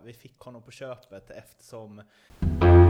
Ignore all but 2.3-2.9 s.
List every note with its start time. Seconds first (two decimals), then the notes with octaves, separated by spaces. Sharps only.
2.42 E2
2.61 F2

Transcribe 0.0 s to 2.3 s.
Vi fick honom på köpet eftersom